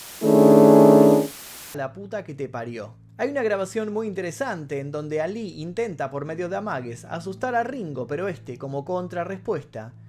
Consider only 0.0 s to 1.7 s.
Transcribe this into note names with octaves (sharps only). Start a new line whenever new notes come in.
D#3 A3 C#4 D4 E4 G#4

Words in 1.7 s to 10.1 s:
la puta que te parió. Hay una grabación muy interesante en donde Ali intenta por medio de amagues asustar a Ringo, pero este, como contrarrespuesta,